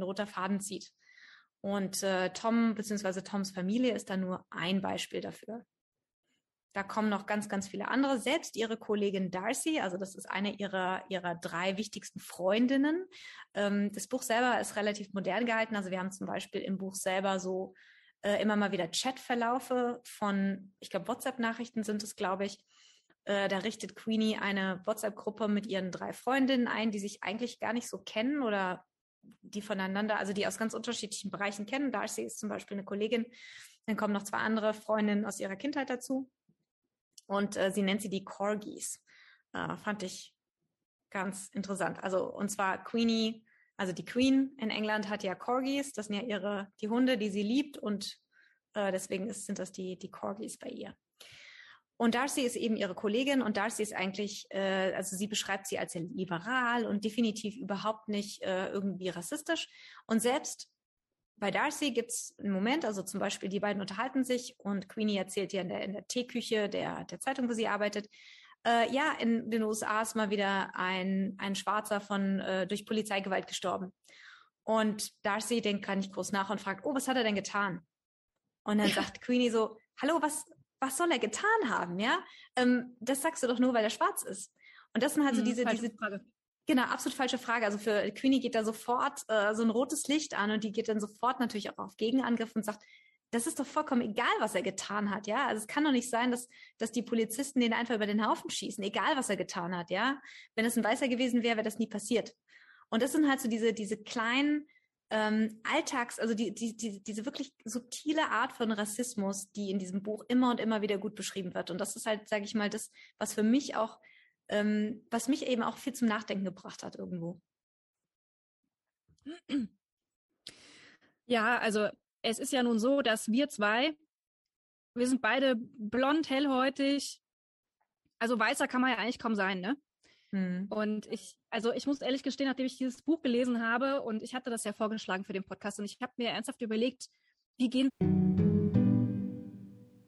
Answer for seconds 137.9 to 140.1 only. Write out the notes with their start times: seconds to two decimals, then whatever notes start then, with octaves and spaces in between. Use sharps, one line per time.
138.01 F#2 D#3 F#3
138.38 G2 E3 G#3
138.74 A#2 G3 B3 D4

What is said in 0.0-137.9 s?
roter Faden zieht. Und äh, Tom bzw. Toms Familie ist da nur ein Beispiel dafür. Da kommen noch ganz, ganz viele andere. Selbst ihre Kollegin Darcy, also das ist eine ihrer, ihrer drei wichtigsten Freundinnen. Ähm, das Buch selber ist relativ modern gehalten. Also wir haben zum Beispiel im Buch selber so äh, immer mal wieder Chatverlaufe von, ich glaube, WhatsApp-Nachrichten sind es, glaube ich. Äh, da richtet Queenie eine WhatsApp-Gruppe mit ihren drei Freundinnen ein, die sich eigentlich gar nicht so kennen oder die voneinander, also die aus ganz unterschiedlichen Bereichen kennen. Darcy ist zum Beispiel eine Kollegin. Dann kommen noch zwei andere Freundinnen aus ihrer Kindheit dazu. Und äh, sie nennt sie die Corgis. Äh, fand ich ganz interessant. Also, und zwar Queenie, also die Queen in England hat ja Corgis. Das sind ja ihre, die Hunde, die sie liebt. Und äh, deswegen ist, sind das die, die Corgis bei ihr. Und Darcy ist eben ihre Kollegin und Darcy ist eigentlich, äh, also sie beschreibt sie als liberal und definitiv überhaupt nicht äh, irgendwie rassistisch. Und selbst bei Darcy gibt's einen Moment, also zum Beispiel die beiden unterhalten sich und Queenie erzählt ihr in der, in der Teeküche der, der Zeitung, wo sie arbeitet, äh, ja, in den USA ist mal wieder ein, ein Schwarzer von äh, durch Polizeigewalt gestorben. Und Darcy denkt gar nicht groß nach und fragt, oh, was hat er denn getan? Und dann sagt Queenie so, hallo, was, was soll er getan haben, ja? Ähm, das sagst du doch nur, weil er schwarz ist. Und das sind halt so hm, diese, diese Frage. Genau, absolut falsche Frage. Also für Queenie geht da sofort äh, so ein rotes Licht an und die geht dann sofort natürlich auch auf Gegenangriff und sagt, das ist doch vollkommen egal, was er getan hat, ja. Also es kann doch nicht sein, dass, dass die Polizisten den einfach über den Haufen schießen, egal was er getan hat, ja. Wenn es ein Weißer gewesen wäre, wäre das nie passiert. Und das sind halt so diese, diese kleinen ähm, Alltags, also die, die, die, diese wirklich subtile Art von Rassismus, die in diesem Buch immer und immer wieder gut beschrieben wird. Und das ist halt, sage ich mal, das, was für mich auch, ähm, was mich eben auch viel zum Nachdenken gebracht hat irgendwo. Ja, also es ist ja nun so, dass wir zwei, wir sind beide blond, hellhäutig, also weißer kann man ja eigentlich kaum sein, ne? Hm. Und ich, also ich muss ehrlich gestehen, nachdem ich dieses Buch gelesen habe und ich hatte das ja vorgeschlagen für den Podcast und ich habe mir ernsthaft überlegt, wie gehen